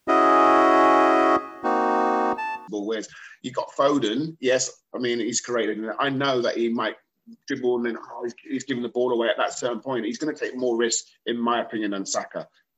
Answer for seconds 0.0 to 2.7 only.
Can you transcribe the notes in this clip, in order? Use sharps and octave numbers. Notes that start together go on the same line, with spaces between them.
C#4 E4 F#4 G#4 D#5
A#3 C4 D#4 F#4
A5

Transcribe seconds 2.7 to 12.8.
ball. Whereas you got Foden, yes, I mean he's created. I know that he might dribble and then oh, he's, he's giving the ball away at that certain point. He's going to take more risk, in my opinion, than Saka.